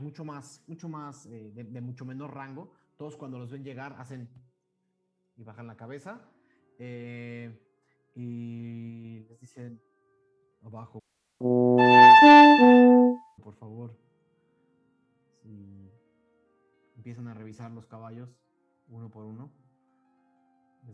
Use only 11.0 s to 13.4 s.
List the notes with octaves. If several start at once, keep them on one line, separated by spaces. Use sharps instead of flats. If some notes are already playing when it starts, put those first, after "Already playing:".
B2
A5
D4
B3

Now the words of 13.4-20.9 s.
por favor. Empiezan a revisar los caballos uno por uno. Les